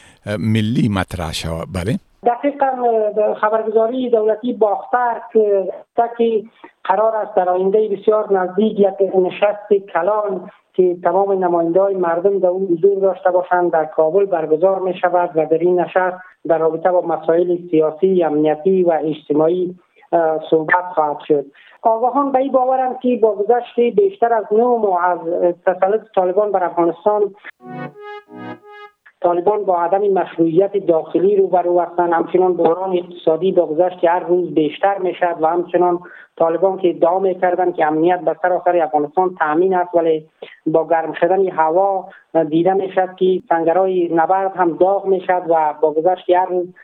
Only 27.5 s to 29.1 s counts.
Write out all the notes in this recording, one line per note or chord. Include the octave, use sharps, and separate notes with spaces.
D3 F3 B3 F#4
G#4
A#2 F#3 B3 D#4 G#4
G#4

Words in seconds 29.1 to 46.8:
طالبان با عدم مشروعیت داخلی روبرو هستند. همچنان بحران اقتصادی با گذشت هر روز بیشتر می شد و همچنان طالبان که ادعا می‌کردند که امنیت به سراسر افغانستان تامین است ولی با گرم شدن هوا دیده می‌شد که سنگرهای نبرد هم داغ می‌شد و با گذشت هر روز